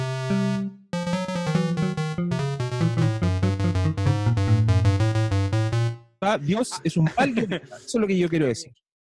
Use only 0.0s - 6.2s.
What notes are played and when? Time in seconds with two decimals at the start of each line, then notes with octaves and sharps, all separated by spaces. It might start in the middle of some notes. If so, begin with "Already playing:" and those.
Already playing: C3
0.30 G3
0.93 F3
1.07 F3
1.13 F#3
1.28 F#3
1.35 F3
1.47 D#3
1.55 E3 F#3
1.68 F3
1.76 D#3
1.82 F#3
1.97 D#3
2.18 F3
2.31 C3
2.39 C#3
2.60 B2
2.72 B2
2.81 A#2 E3
2.97 A#2 E3
3.01 A2 D#3
3.22 F#2 F3
3.43 G2 F#3
3.59 G2 F3
3.75 F#2
3.85 D#3
3.97 G2
4.06 G#2 C#3
4.26 A#2
4.37 G2
4.48 A2
4.68 F#2
4.85 G2
5.00 A2
5.15 A2
5.31 G2
5.53 A2
5.72 A#2